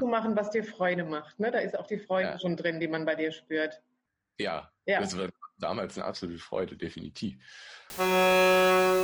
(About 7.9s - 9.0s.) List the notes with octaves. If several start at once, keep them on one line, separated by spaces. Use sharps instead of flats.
F#3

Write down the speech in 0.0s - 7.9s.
zu machen, was dir Freude macht. Ne? Da ist auch die Freude ja. schon drin, die man bei dir spürt. Ja, ja. das war damals eine absolute Freude, definitiv.